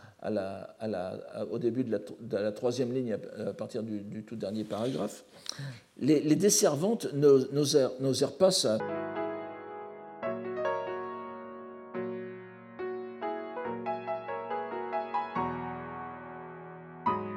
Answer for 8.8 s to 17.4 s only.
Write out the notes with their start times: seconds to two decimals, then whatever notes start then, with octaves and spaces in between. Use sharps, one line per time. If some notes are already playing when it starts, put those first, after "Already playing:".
Already playing: G#2 D#3 F#3 G#4 B4
8.89 E4
8.95 F#4
9.15 E4 G#4
10.22 A#2 C#5 E5
10.26 F#3
10.44 F#4
10.57 D#5
10.65 A#4 C#5
10.87 F#4
11.94 A#2 F#3
12.79 F#4
13.21 E4 G#4
13.56 B4
13.65 A#2 F#4 A#4
13.68 F#3
13.86 E5 G#5
14.07 E5 G#5
14.28 A#4 C#5
14.50 G#4 B4
14.71 F#4 A#4
14.92 E5 G#5
15.14 G#5 B5
15.35 E2 B2 F#3 A#5 C#6
17.06 G#2 F#3 B5 D#6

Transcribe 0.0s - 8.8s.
au début de la, troisième ligne à partir du, tout dernier paragraphe, les, desservantes n'osèrent pas